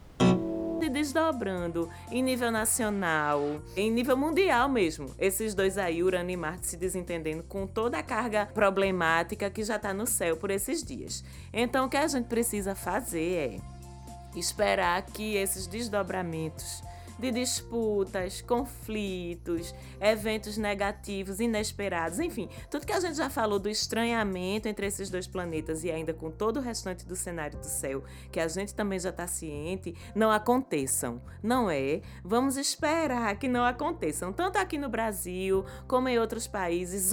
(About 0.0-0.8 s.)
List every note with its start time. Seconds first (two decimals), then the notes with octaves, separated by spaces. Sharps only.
0.20 B1 F#2 B2 F#3 A3 E4